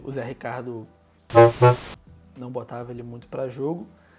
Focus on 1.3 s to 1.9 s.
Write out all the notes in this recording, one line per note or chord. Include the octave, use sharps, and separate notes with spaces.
A#2
B2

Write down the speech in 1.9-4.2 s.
não botava ele muito pra jogo.